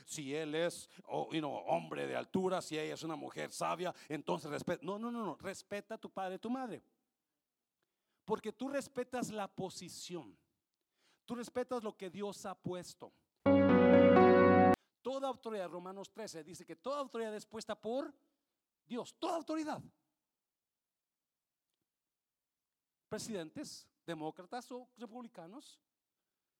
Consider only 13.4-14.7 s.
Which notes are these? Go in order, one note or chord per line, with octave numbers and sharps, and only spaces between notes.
G2 C#4 C#5
F#3 B3 B4
G2 C#4 C#5
F#3 B3 F#4 F#5
G2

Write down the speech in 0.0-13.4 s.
Si él es oh, hombre de altura, si ella es una mujer sabia, entonces respeta. No, no, no, no. Respeta a tu padre y tu madre. Porque tú respetas la posición. Tú respetas lo que Dios ha puesto.